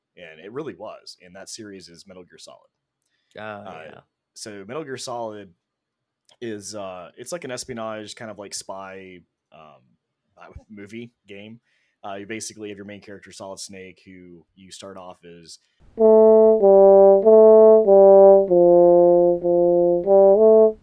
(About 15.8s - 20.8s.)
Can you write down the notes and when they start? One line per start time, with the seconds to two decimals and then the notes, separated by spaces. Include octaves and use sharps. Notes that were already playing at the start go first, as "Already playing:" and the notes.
16.00 A3
16.62 G3
17.24 A3
17.86 G3
18.50 F3
19.43 F3
20.06 G3
20.37 A3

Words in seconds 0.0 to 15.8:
And it really was. And that series is Metal Gear Solid. oh yeah So Metal Gear Solid is uh, it's like an espionage kind of like spy um, uh, movie game. Uh, you basically have your main character Solid Snake, who you start off as